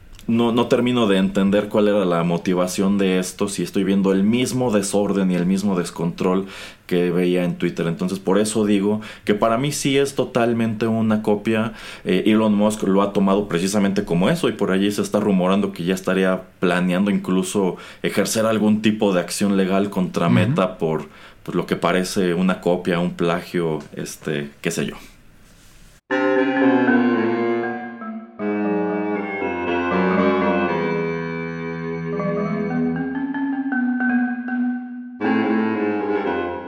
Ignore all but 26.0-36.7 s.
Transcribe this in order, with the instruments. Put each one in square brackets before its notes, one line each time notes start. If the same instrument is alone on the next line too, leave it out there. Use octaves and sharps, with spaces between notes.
[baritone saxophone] C3 [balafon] D4
[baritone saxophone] C3 [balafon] C#4
[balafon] C#4
[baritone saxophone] B2 [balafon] C4
[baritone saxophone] A#2 [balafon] B3
[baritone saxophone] A2
A#2
[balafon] A#3
A3
[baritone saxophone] G#2 [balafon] G#3
[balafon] F#3
G#3
[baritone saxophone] G2
F2
F2
[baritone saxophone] F#2 [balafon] F#3
[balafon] G#3
[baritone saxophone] F#2 [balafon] G3
[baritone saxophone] F2 [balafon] G3
[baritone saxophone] E2
[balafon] F#3
G3
G#3
A3
B3
C4
C#4
C#4
C4
B3
B3
A#3
B3
[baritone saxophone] G#2
[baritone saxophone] A2 [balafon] C4
[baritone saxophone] G#2
A2
G#2
G2
G#2
G2
F2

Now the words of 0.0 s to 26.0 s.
no, no termino de entender cuál era la motivación de esto, si estoy viendo el mismo desorden y el mismo descontrol que veía en Twitter. Entonces por eso digo que para mí sí es totalmente una copia. Eh, Elon Musk lo ha tomado precisamente como eso y por allí se está rumorando que ya estaría planeando incluso ejercer algún tipo de acción legal contra Meta por pues, lo que parece una copia, un plagio, este, qué sé yo.